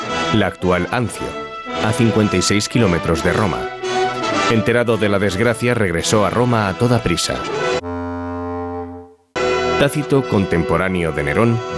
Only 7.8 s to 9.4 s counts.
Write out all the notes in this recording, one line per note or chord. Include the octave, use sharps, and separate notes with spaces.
F2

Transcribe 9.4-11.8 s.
Tácito, contemporáneo de Nerón,